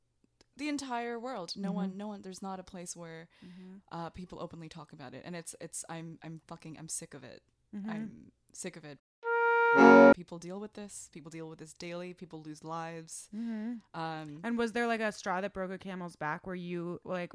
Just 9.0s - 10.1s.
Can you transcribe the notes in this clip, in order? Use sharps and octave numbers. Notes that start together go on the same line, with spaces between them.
A#4
C#3 F#3 A#3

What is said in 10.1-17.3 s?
People deal with this. People deal with this daily. People lose lives. Mm-hmm. Um and was there like a straw that broke a camel's back where you like